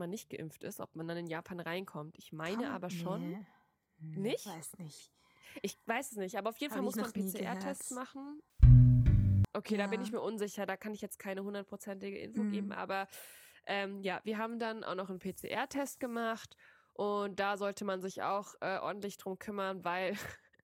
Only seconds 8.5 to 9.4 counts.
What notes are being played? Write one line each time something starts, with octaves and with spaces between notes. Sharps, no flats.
B2
G2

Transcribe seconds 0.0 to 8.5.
man nicht geimpft ist, ob man dann in Japan reinkommt. Ich meine Komm, aber schon. Nee. Nicht? Ich weiß nicht. Ich weiß es nicht, aber auf jeden Hab Fall muss man PCR-Tests machen.